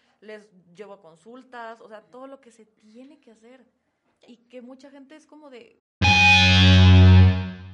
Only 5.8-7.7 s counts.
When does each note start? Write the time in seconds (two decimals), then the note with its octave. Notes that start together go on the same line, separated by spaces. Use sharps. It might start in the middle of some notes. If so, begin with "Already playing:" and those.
6.02 F#2 G#5